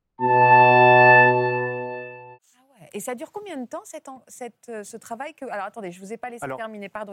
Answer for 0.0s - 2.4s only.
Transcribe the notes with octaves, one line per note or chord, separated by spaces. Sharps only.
B2 A5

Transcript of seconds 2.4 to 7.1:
Et ça dure combien de temps cette, en- cette, euh, ce travail que... Alors attendez, je vous ai pas laissé Alors, terminer, pardon.